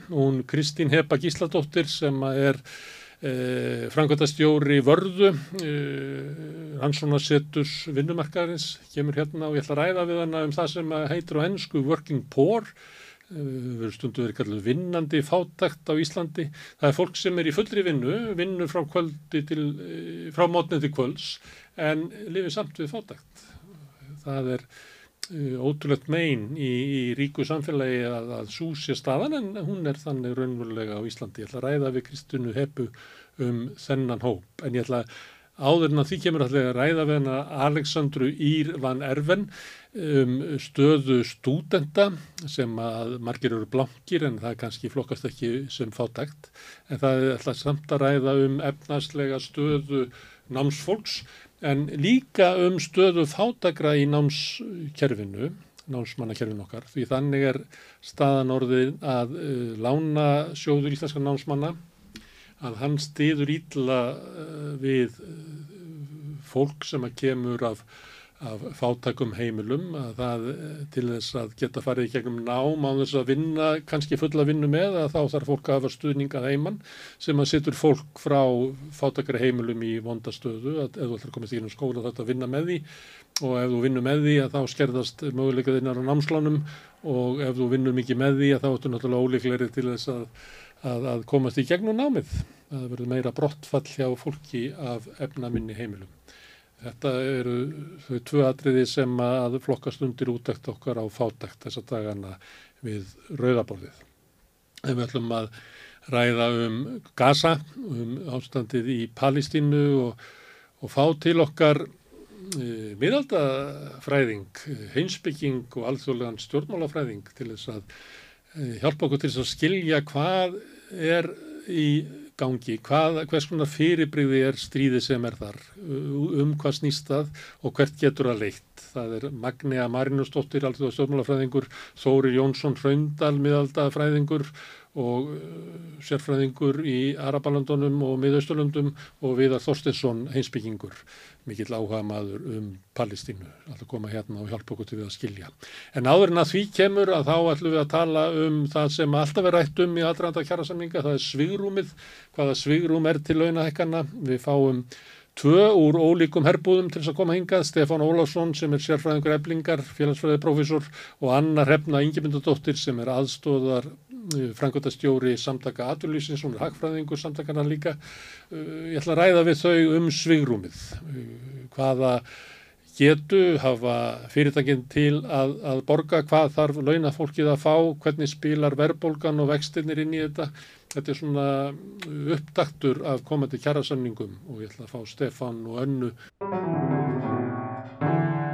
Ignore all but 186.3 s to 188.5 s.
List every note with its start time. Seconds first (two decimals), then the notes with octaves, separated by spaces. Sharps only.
186.41 G3
186.52 F#3
186.63 E3
186.73 D3
186.81 C3
186.91 D3
186.98 C3
187.07 B2
187.14 C3
187.23 A2
187.31 B2
188.01 D3
188.06 E3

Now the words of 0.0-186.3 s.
Hún Kristín Hepa Gísladóttir sem er Eh, frangvöldastjóri vörðu eh, Hanssonasetturs vinnumarkaðarins kemur hérna og ég ætla að ræða við hana um það sem heitir á ennsku working poor. Eh, við verðum stundu verið kallið vinnandi fátakt á Íslandi. Það er fólk sem er í fullri vinnu vinnu frá til eh, frá mótnið til kvölds en lifið samt við fátakt það er ótrúlegt megin í, í ríku samfélagi að, að súsja staðan en hún er þannig raunverulega á Íslandi. Ég ætla að ræða við Kristunu Heppu um þennan hóp. En ég ætla áður en að því kemur að ræða við hana Aleksandru Ír van Erven um stöðu stúdenda sem að margir eru blankir en það kannski flokkast ekki sem fátækt. En það er alltaf samt að ræða um efnaslega stöðu námsfólks en líka um stöðu fátakra í námskerfinu, námsmannakerfinu okkar, því þannig er staðan orðið að uh, lána sjóður íslenska námsmanna að hann stiður ítla uh, við uh, fólk sem að kemur af, af fátakum heimilum að það til þess að geta farið í gegnum nám á þess að vinna, kannski fulla vinnu með að þá þarf fólk að hafa stuðninga heimann sem að setur fólk frá fátakari heimilum í vondastöðu að ef þú ætlar að komast í gennum skóla þetta að vinna með því og ef þú vinnur með því að þá skerðast möguleikaðinnar á námslánum og ef þú vinnur mikið með því að þá ertu náttúrulega ólíklegri til þess að, að, að komast í gegnum námið. Það verður meira brottfall hjá fólki af efnaminni heimilum. Þetta eru þau tvö atriði sem að flokkast undir útækt okkar á fátækt þessa dagana við rauðaborðið. En við ætlum að ræða um Gaza, um ástandið í Palestínu og, og fá til okkar e, miðaldafræðing, heimsbygging og alþjóðlegan stjórnmálafræðing til þess að e, hjálpa okkur til þess að skilja hvað er í gangi, hvað, hvers konar fyrirbreyði er stríði sem er þar, um hvað snýst það og hvert getur það leitt. Það er Magnea Marinusdóttir, alltaf stjórnmálafræðingur, Þóri Jónsson Hraundal, miðaldafræðingur og uh, sérfræðingur í Arabalandunum og miðausturlundum og Viðar Þorstinsson heimsbyggingur, mikill áhuga maður um Palestínu, alltaf koma hérna og hjálpa okkur til við að skilja. En áður en að því kemur að þá ætlum við að tala um það sem alltaf er rætt um í aðranda kjærasamninga, það er svigrúmið, hvaða svigrúm er til launahekkarna, við fáum Tvö úr ólíkum herbúðum til þess að koma hingað, Stefán Ólásson sem er sérfræðingur eblingar, félagsfræðið profesor og Anna Hrefna Ingemyndadóttir sem er aðstóðar frangotastjóri samtaka aturlýsins, hún er hagfræðingur samtakana líka. Ég ætla að ræða við þau um svigrúmið, hvaða getu hafa fyrirtækinn til að, að borga, hvað þarf launafólkið að fá, hvernig spilar verðbólgan og vextinnir inn í þetta. Þetta er svona uppdaktur af komandi kjærasamningum og ég ætla að fá Stefan og Önnu